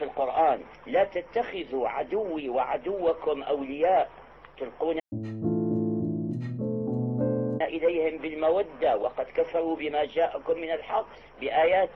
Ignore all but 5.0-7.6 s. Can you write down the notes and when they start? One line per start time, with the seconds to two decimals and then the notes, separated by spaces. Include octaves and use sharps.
5.12 A2
5.42 E3 A3 D4 F4
5.71 A2
5.99 E3 A3 D4 F4
6.29 B2
6.59 A3 D4 A4 C5
6.87 B2
7.18 A3 D4 A4 C5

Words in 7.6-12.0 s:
إليهم بالمودة وقد كفروا بما جاءكم من الحق بآيات